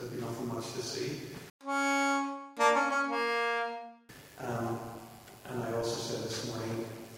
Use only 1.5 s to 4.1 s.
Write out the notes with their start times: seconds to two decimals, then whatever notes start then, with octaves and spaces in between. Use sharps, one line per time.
1.63 C#4
2.59 A#3 D4
2.75 C#4
2.91 C#4
3.07 A#3